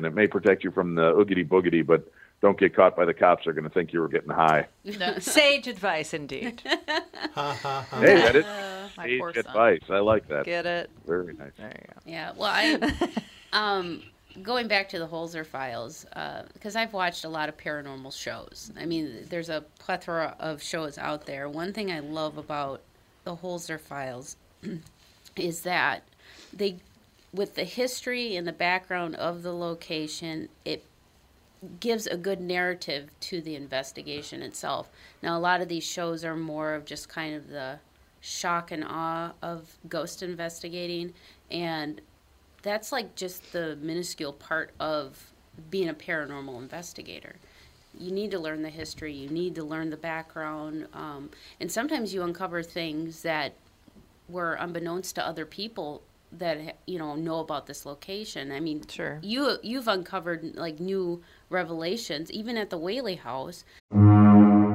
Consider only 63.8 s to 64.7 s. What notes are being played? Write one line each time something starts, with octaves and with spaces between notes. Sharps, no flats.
G#2